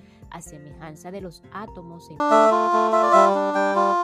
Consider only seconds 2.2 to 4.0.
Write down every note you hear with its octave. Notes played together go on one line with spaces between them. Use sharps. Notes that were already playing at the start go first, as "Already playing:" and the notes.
Already playing: D4
A3 E5
F4
A3
F4 E5
D5
G3 E5
D4
G3 G5
F4